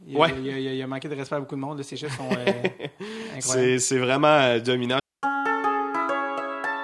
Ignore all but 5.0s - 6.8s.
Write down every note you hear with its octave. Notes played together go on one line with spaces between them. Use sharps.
C#4
A4
G#4
E4
C#5
E5
A5